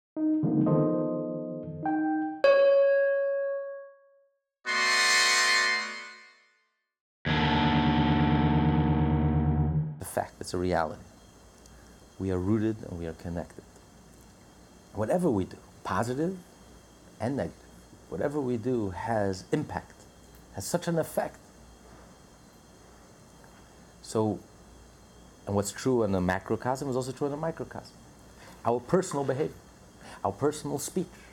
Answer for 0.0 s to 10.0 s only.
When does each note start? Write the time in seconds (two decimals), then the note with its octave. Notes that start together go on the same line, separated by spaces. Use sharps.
0.17 D#4
0.43 D3 F3 G#3 A#3 C4 D#4
0.66 D#3 F3 B3 A4 C5 D#5
1.83 D#4 G5
2.44 C#5
4.68 A3 B3 F#4 D5 D#5 C6
7.26 D#2 D3